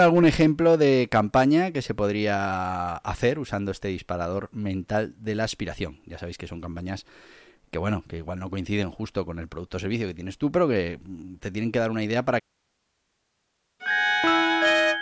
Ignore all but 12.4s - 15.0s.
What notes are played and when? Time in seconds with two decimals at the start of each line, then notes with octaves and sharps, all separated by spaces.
13.86 F#5 G#5 G6 G#6 A#6
14.24 E4 E6
14.62 D#5 G#6 G7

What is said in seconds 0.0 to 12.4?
algún ejemplo de campaña que se podría hacer usando este disparador mental de la aspiración. Ya sabéis que son campañas que bueno, que igual no coinciden justo con el producto o servicio que tienes tú, pero que te tienen que dar una idea para